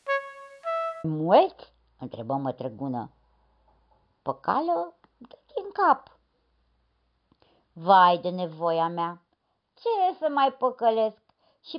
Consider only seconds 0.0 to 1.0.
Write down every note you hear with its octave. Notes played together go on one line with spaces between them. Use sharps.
C#5
E5